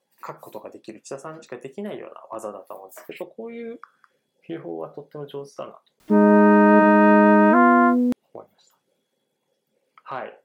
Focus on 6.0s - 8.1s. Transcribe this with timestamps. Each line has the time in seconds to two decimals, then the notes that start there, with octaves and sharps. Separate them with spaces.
6.10 G#3 D#4
6.82 G#3
7.53 B3 F4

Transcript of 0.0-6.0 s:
書くことができる内田さんにしかできないような技だと思うんですけど、こういう技法はとっても上手だなと